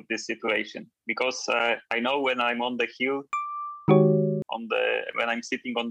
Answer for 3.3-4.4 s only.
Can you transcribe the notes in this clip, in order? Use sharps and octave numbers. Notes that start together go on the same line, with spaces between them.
D6
D#3 G#3 F#4 G4 C#5